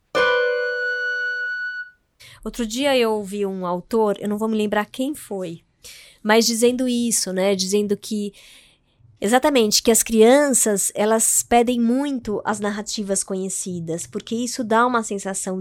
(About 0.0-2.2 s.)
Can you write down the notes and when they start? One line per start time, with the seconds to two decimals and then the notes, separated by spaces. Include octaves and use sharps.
0.15 B4 C5 D5 F#6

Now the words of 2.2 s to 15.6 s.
Outro dia eu ouvi um autor, eu não vou me lembrar quem foi, mas dizendo isso, né? Dizendo que Exatamente, que as crianças, elas pedem muito as narrativas conhecidas, porque isso dá uma sensação